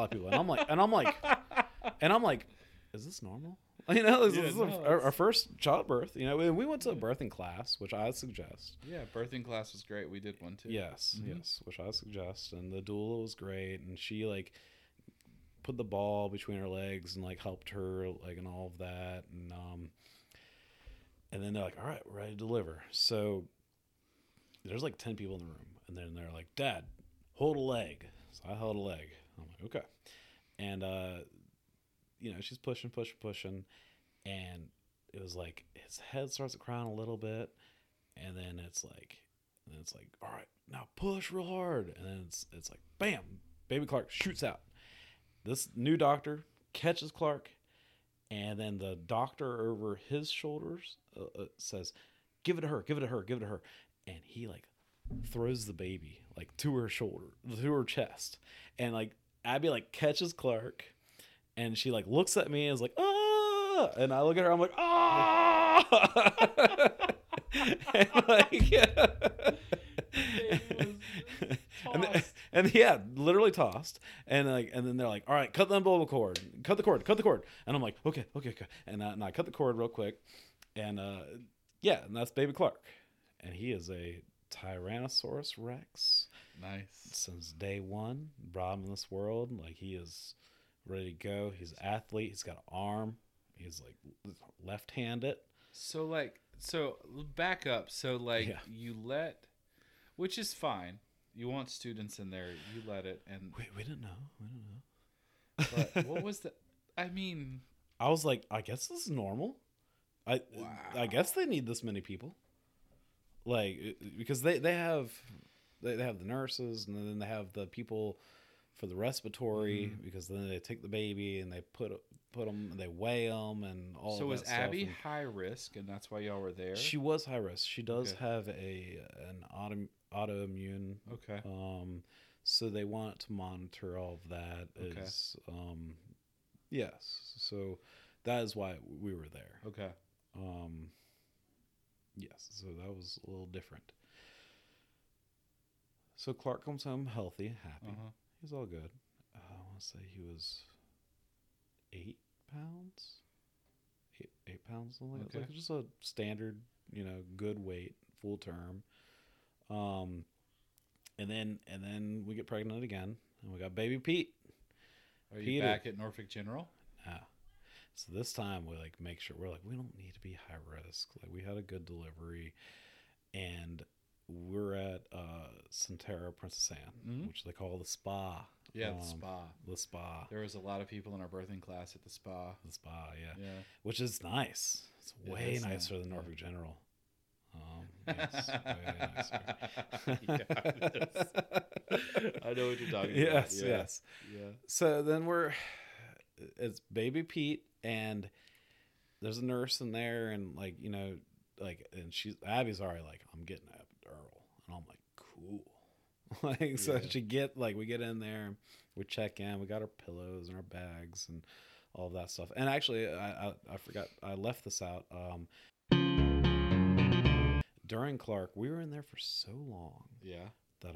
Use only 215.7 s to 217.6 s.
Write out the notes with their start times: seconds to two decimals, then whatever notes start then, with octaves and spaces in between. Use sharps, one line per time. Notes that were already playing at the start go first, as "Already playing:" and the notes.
215.91 C#3 F3
216.17 C#2
216.44 C#3 F3
216.71 F#2
216.97 B2 D3
217.12 F3
217.24 C#2 D3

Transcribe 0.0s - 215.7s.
of people, and I'm like, and I'm like, and I'm like, is this normal? You know, this, Yeah, this is our, our first childbirth. You know, and we went to a birthing class, which I suggest. yeah, birthing class was great. We did one too. Yes, Mhm. yes, which I suggest. And the doula was great, and she like put the ball between her legs and like helped her like and all of that, and um, and then they're like, all right, we're ready to deliver. So there's like ten people in the room, and then they're like, Dad, hold a leg. So I held a leg. I'm like, okay, and uh, you know, she's pushing, pushing, pushing, and it was like his head starts to crown a little bit, and then it's like, and it's like, all right, now push real hard, and then it's it's like, bam, baby Clark shoots out. This new doctor catches Clark, and then the doctor over his shoulders uh, uh, says, "Give it to her, give it to her, give it to her," and he like throws the baby like to her shoulder, to her chest, and like Abby like catches Clark, and she like looks at me and is like, "Ah!" and I look at her, I'm like, "Ah!" and like. and, then, and yeah, literally tossed. And like, and then they're like, "All right, cut the umbilical cord, cut the cord, cut the cord." And I'm like, "Okay, okay, okay." And I, and I cut the cord real quick, and uh, yeah, and that's Baby Clark, and he is a Tyrannosaurus Rex Nice. since day one. Brought him in this world, like he is ready to go. He's an athlete. He's got an arm. He's like left-handed. So like, so back up. So like, Yeah. you let, which is fine. You want students in there. You let it. And We, we didn't know. We didn't know. but what was the? I mean, I was like, I guess this is normal. I I guess they need this many people. Like because they they have they have the nurses and then they have the people for the respiratory Mm-hmm. because then they take the baby and they put put them they weigh them and all. so of was Abby and high risk, and that's why y'all were there? She was high risk. She does Okay. have a an auto, autoimmune. okay. Um, so they want to monitor all of that. Okay. Is, um, yes. So that is why we were there. Okay. Um, yes, so that was a little different. So Clark comes home healthy, happy. Uh-huh. He's all good. Uh, I want to say he was eight pounds, eight, eight pounds, something. Okay. Like just a standard, you know, good weight, full term. Um, and then and then we get pregnant again, and we got baby Pete. Are you back at Norfolk General? Yeah. So this time we like make sure we're like we don't need to be high risk. Like we had a good delivery, and we're at uh Sentara Princess Anne, Mhm. which they call the spa. Yeah, the Um, spa. The spa. There was a lot of people in our birthing class at the spa. The spa, yeah. Yeah. Which is nice. It's way is nicer nice, than yeah. Norfolk General. Um, yes, nicer. I know what you're talking yes, about. Yeah. yes. Yeah. So then we're it's baby Pete and there's a nurse in there and like, you know, like and she's Abby's already like, I'm getting an epidural. And I'm like, cool. like so Yeah. she get like we get in there, we check in, we got our pillows and our bags and all of that stuff. And actually I I, I forgot I left this out. Um